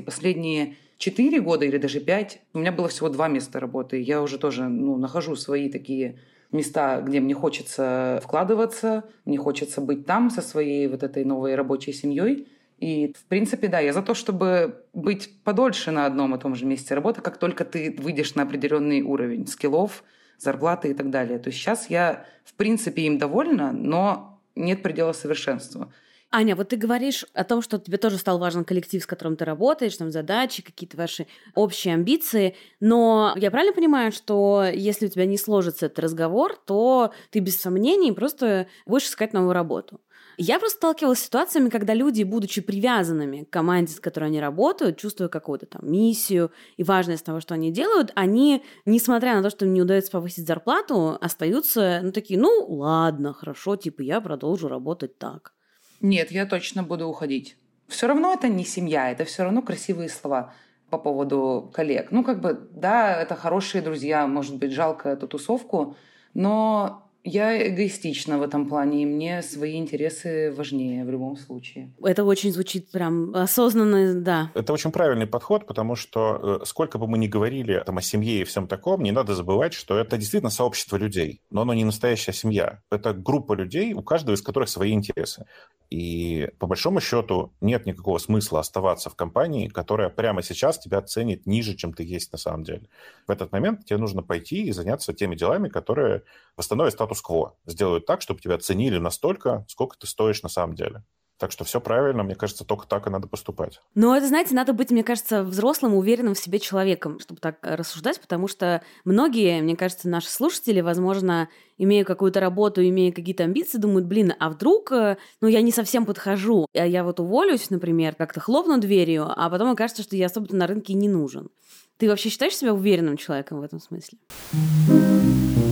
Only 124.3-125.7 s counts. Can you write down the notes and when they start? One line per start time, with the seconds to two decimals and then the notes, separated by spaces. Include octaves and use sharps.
124.53 D#3
124.88 G3 C4 D#4
125.22 C2
125.56 A#2